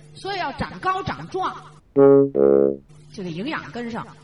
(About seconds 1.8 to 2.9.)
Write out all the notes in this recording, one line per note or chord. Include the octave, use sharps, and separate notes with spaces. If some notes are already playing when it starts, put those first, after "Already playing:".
C#3
C#2